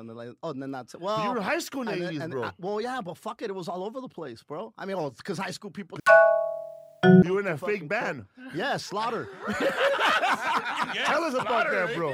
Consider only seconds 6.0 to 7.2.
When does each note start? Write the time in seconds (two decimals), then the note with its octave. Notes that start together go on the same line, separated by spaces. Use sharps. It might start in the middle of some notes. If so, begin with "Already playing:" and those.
6.06 D#5 E5 G#5 C#6 F#6
7.03 C3 E3 F#3 F#4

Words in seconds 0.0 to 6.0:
then they're like, oh, and then that's well. you were in high school in the and 80s, and bro. I- well, yeah, but fuck it, it was all over the place, bro. I mean, oh, because high school people.